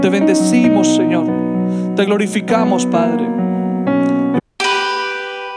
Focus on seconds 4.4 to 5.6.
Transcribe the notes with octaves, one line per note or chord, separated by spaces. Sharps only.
G4 B4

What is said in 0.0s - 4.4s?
Te bendecimos, Señor. Te glorificamos, Padre. Y